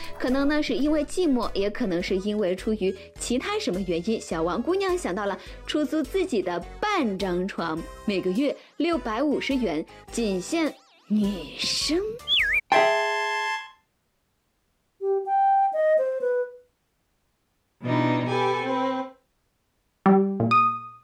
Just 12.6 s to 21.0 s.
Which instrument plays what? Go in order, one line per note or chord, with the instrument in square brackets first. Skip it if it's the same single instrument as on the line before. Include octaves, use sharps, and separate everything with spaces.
[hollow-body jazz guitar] G#4 E5 G5 [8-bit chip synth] A5 C6 G#6
[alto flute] G4
G5
D#5
C5
B4
[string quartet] B2 E3 G3 D4 D#4
G4 A4 B4 G#5
C4 B4
[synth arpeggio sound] G3
A#2
D#6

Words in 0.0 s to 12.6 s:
可能呢是因为寂寞，也可能是因为出于其他什么原因，小王姑娘想到了出租自己的半张床，每个月六百五十元，仅限女生。